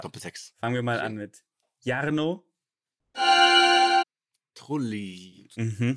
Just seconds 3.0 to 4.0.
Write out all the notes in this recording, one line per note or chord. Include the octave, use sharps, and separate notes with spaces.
F4 G5 F6 F#6